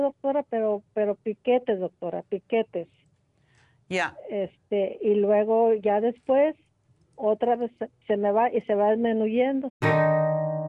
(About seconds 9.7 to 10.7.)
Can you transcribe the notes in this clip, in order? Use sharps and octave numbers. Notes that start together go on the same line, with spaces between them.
D3 D#3 D#4